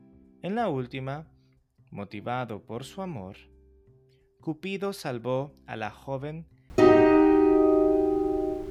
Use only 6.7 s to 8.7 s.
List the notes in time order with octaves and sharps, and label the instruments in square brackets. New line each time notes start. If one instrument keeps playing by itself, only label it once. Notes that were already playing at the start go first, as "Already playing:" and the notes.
[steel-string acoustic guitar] D#4 F#4 G4 D#5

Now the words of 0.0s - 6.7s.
En la última, motivado por su amor, Cupido salvó a la joven